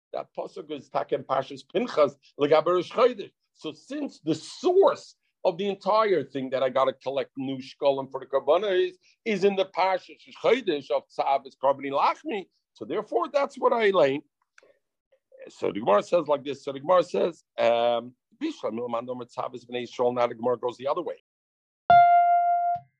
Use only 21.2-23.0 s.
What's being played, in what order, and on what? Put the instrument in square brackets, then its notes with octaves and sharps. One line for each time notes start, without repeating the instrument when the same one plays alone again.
[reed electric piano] F5